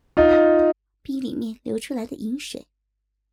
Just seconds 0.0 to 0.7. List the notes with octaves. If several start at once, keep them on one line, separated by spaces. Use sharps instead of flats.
D#4 F4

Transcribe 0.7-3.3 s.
鼻里面流出来的饮水，